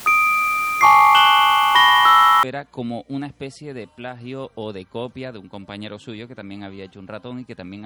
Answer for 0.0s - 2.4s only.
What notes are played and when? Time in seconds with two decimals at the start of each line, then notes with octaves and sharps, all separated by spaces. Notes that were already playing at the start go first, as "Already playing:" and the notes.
0.06 D#6 D7
0.81 G#5 A5 C#6 D6 C7
1.15 F#6 E7 F#7 G7
1.75 B5 C#6 A#6 G7
2.05 E6